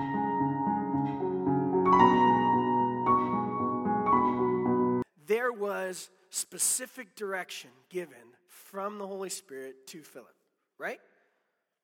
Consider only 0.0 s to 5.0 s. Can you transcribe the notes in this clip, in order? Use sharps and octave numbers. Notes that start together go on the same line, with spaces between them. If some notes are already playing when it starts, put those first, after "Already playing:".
Already playing: C#3 A#5
G#3
C#3
G#3
C#3
F#3
C#3
F#3
C#6
B5
B2 A#5
G#3
B2
G#3
B2 C#6
G#3
B2
G#3
C#6
B2 B5
F#3
B2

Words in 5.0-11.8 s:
there was specific direction given from the Holy Spirit to Philip, right?